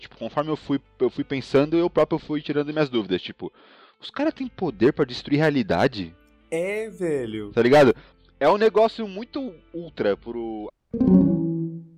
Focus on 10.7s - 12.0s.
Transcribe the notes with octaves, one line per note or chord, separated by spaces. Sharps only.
A#3
C4
F#3
C#4
E3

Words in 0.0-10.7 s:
Tipo, conforme eu fui, eu fui pensando, eu próprio fui tirando minhas dúvidas. Tipo, os caras têm poder para destruir realidade? É, velho. Tá ligado? É um negócio muito ultra pro.